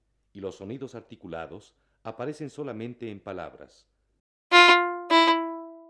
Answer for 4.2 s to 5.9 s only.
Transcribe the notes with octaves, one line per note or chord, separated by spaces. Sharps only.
F4
E4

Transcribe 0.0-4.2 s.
y los sonidos articulados aparecen solamente en palabras,